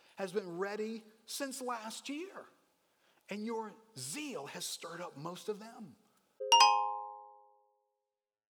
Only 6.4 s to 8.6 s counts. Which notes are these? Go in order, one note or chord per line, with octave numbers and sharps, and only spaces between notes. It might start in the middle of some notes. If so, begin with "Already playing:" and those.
Already playing: G#4 C5
A#5
G#5 C6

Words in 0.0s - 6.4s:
has been ready since last year, and your zeal has stirred up most of them.